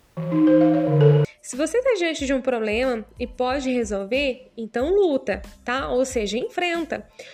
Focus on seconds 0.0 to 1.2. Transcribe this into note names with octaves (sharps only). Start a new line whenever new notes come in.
E3
D#4
C5
F5
C#5
D3
A4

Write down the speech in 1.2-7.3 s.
se você está diante de um problema e pode resolver, então luta, tá? Ou seja, enfrenta